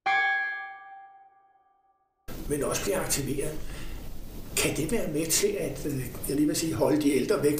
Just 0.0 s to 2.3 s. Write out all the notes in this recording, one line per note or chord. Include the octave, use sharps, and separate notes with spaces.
G5 D6 G#6 C7 C#7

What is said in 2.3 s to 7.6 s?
men også bliver aktiveret. Kan det være med til at, øh, jeg lige vil sige, holde de ældre væk